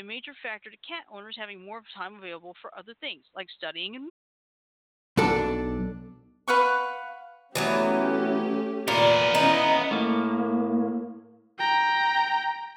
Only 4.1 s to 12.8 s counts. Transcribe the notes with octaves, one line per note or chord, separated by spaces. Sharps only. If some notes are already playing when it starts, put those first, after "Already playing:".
B1 D4 A4
B4 F5 F#5 C#6
E3 F#3 A3 B3 C#4 G4
A#2 B3 F5
E3 C#4 D#4 D#5
A2 A#3
G5 A#5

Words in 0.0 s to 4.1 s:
major factor to cat owners having more time available for other things, like studying and